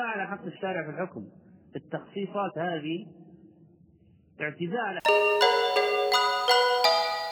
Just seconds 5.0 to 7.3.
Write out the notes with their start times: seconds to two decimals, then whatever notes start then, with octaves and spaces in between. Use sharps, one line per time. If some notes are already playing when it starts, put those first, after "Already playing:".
5.05 G#4 D#5 A#5
5.41 A#4 C#5 F#5 B5 F#6
5.76 G#4 C#5 F#5
6.12 F#5 B5 D#6 F#6
6.48 B4 F#5 B5 F#6
6.84 E5 G#5 D#6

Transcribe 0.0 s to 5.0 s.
على حق الشارع في الحكم. التخصيصات هذه اعتداء على